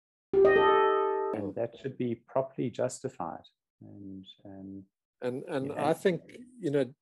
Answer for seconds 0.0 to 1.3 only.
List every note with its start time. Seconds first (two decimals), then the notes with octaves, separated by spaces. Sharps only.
0.34 G4
0.45 D#5
0.56 A4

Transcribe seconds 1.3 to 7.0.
And that should be properly justified and and and, and I think you know.